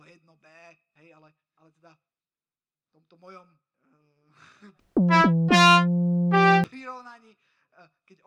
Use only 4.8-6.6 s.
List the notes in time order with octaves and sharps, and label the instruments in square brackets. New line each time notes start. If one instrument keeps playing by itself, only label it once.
[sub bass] F3
[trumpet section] E4
[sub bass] E3
[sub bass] F3 [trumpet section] F4
[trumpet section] G4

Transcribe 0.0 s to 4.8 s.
jedno B, hej, ale, ale teda v tomto mojom uh,